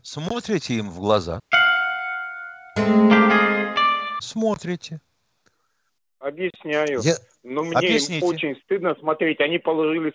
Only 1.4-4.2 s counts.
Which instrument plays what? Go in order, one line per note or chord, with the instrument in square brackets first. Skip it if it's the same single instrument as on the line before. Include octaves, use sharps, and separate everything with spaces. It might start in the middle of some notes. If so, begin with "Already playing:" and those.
[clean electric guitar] F5 F#5
[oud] G#3 A3 C4
[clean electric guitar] A#3 D4 G4
F4 G#4 D#5
D5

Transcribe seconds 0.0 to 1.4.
смотрите им в глаза?